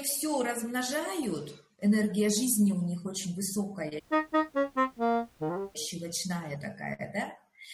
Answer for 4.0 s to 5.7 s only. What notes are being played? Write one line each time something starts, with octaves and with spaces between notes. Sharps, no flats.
D#4
D#4
C#4
C4
A#3
D#3
F3
G3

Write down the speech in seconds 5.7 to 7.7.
щелочная такая, да,